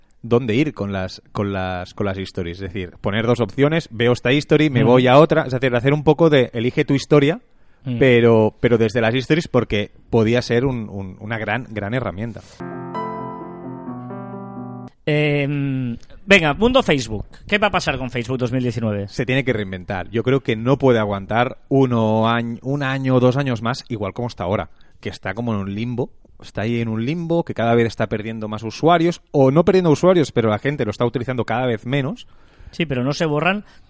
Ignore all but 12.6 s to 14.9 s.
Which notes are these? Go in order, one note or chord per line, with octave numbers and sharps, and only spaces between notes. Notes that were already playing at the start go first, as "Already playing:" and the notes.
Already playing: C3 F3
C3
A3 B5
C3
F3
C3
B2
G3
G3
B2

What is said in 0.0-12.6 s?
dónde ir con las con las con las stories, es decir, poner dos opciones, veo esta history, me Mm. voy a otra, es decir, hacer un poco de elige tu historia, Mm. pero pero desde las stories porque podía ser un- un- una gran gran herramienta.